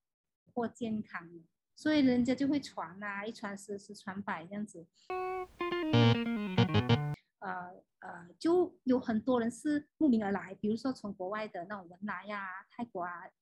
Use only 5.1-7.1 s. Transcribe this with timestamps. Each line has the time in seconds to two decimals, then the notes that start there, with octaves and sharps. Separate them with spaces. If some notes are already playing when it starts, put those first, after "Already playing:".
Already playing: F#4
5.61 F4
5.72 F4
5.82 D#4
5.93 A#2 D4
6.04 B3
6.15 A#3
6.26 A#3
6.36 G#3
6.47 F#3
6.57 A#2 F#3
6.69 D#3
6.74 G#2
6.79 B2
6.89 A#2 D3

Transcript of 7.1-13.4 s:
呃呃，就有很多人是慕名而来，比如说从国外的那种文莱呀、泰国啊、